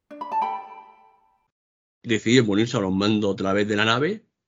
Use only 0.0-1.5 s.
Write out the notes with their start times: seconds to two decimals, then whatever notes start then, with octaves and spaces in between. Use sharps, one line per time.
0.11 D4
0.21 B5
0.32 A5
0.41 A4 G5 B5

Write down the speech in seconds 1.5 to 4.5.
decide ponerse a los mandos otra vez de la nave.